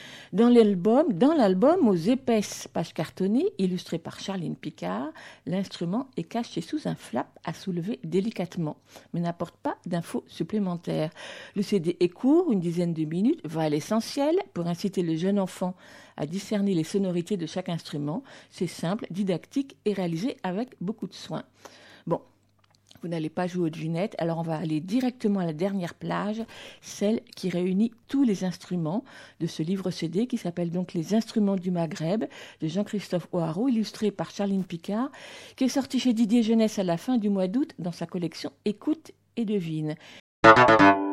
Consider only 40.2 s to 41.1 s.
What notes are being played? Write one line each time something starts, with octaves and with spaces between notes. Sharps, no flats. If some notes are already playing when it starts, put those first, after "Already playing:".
A2
B2
A2
G2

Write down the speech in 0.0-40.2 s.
Dans l'album, dans l'album aux épaisses pages cartonnées, illustrées par Charline Picard, l'instrument est caché sous un flap à soulever délicatement, mais n'apporte pas d'infos supplémentaires. Le CD est court, une dizaine de minutes, va à l'essentiel pour inciter le jeune enfant à discerner les sonorités de chaque instrument. C'est simple, didactique et réalisé avec beaucoup de soin. Bon, vous n'allez pas jouer aux devinettes, alors on va aller directement à la dernière plage, celle qui réunit tous les instruments de ce livre CD qui s'appelle donc Les instruments du Maghreb de Jean-Christophe O'Haraud, illustré par Charline Picard, qui est sorti chez Didier Jeunesse à la fin du mois d'août dans sa collection Écoute et devine.